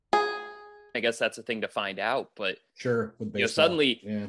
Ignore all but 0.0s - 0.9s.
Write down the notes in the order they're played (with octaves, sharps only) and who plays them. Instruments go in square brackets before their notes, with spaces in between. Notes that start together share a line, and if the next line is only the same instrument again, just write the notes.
[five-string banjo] G#4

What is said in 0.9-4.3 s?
I guess that's a thing to find out. But sure, you know, suddenly, yeah.